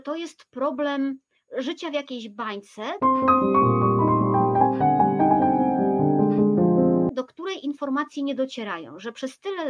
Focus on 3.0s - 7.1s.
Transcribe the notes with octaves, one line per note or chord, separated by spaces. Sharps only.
C4 C6
C4
D#6
G3
C#6
A#2
G3 C#6
D#4 B5
C6
G3
G5
G3
G5
C4 G#5
D3 F#5
G3 G#5
D#4 G5
G#5
C4 G5
C4
G3
D3
G#3
G#3
F3
C4